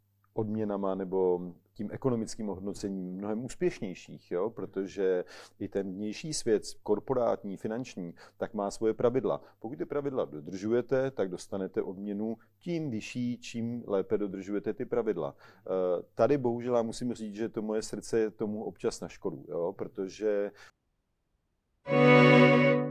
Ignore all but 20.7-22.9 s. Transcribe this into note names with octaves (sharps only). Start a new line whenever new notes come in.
D3 B3 F#4 B4 C#5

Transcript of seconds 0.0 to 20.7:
odměnama nebo tím ekonomickým hodnocením mnohem úspěšnějších, jo? protože i ten vnější svět, korporátní, finanční, tak má svoje pravidla. Pokud ty pravidla dodržujete, tak dostanete odměnu tím vyšší, čím lépe dodržujete ty pravidla. Eh, tady bohužel musím říct, že to moje srdce je tomu občas na škodu, jo? protože